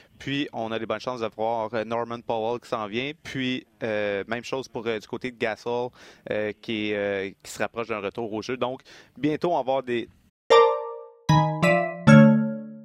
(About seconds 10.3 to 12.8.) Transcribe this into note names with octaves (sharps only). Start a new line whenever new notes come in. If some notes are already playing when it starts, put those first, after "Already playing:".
A#4 C5 D5 A5 A#5 D6
D#3 G#5 B5
F3 D5 E5 B6 D#7
D3 A3 C#5 F6 G#6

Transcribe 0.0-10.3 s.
Puis on a des bonnes chances de voir euh, Norman Powell qui s'en vient. Puis même chose pour du côté de Gasol qui, se rapproche d'un retour au jeu. Donc bientôt on va avoir